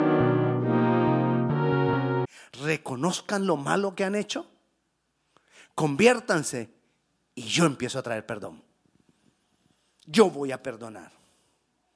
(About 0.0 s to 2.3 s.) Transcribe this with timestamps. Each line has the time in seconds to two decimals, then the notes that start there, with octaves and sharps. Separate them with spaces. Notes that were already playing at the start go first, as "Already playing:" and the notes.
Already playing: D#3 F#3 B3 D4
0.20 B2
0.63 F3 A#3 D#4 G4
1.07 C3
1.50 D3 C#4 F#4 A#4
1.72 C#3
1.88 B2
1.93 C3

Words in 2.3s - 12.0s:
reconozcan lo malo que han hecho, conviértanse y yo empiezo a traer perdón. Yo voy a perdonar.